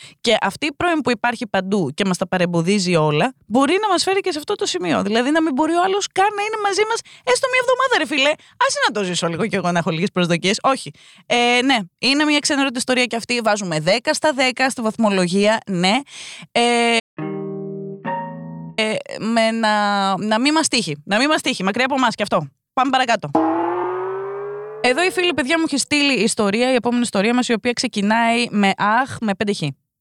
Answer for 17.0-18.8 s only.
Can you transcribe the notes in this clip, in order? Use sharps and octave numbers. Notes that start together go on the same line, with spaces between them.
D#3 G3
E2 A3 C#5 A5 A#5